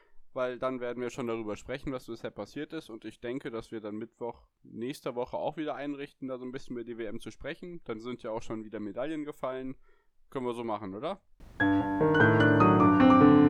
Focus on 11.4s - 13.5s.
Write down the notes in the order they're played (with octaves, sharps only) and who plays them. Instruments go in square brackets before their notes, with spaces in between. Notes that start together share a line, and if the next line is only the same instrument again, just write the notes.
[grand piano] G2 G#6
G2
D#3
F#6
A2 G6
D4 F#6
F#3 D#6
G2 D6
C4
D6
D3